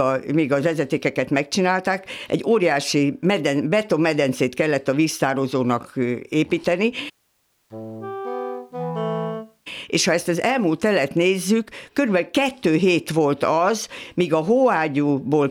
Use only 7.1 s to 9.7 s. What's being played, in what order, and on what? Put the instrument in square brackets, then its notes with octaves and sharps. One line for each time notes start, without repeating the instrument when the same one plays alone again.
[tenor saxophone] A2
[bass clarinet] G4
[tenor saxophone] B3
[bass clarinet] E3 [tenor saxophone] B3
[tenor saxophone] A3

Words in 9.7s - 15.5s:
és ha ezt az elmúlt telet nézzük, körülbelül kettő hét volt az, míg a hóágyúból